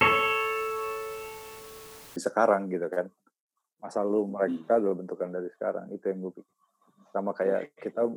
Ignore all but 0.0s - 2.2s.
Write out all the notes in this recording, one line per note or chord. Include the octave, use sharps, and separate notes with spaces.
A4 C#5